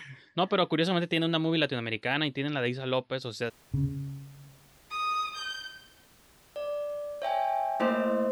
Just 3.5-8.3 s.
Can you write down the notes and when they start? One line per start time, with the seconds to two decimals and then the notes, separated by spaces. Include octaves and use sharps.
3.74 C#3
4.91 D#6
5.35 G6
6.56 D5
7.22 C#5 E5 G5 G#5
7.80 A3 A#3 E4 C5 D#5 C6